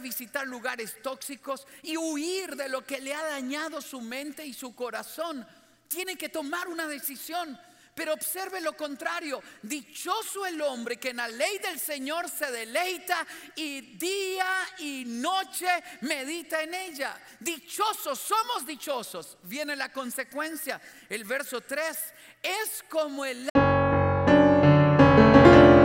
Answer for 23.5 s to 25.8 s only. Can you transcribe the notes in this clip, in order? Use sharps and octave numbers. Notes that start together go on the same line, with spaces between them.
F#1 C#4
F#1
F#2 D4
D3
F1 C#4
A3
F1 C#4
F4
D4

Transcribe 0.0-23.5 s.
visitar lugares tóxicos y huir de lo que le ha dañado su mente y su corazón. Tiene que tomar una decisión Pero observe lo contrario. Dichoso el hombre que en la ley del Señor se deleita y día y noche medita en ella. Dichosos, somos dichosos. Viene la consecuencia. El verso 3 es como el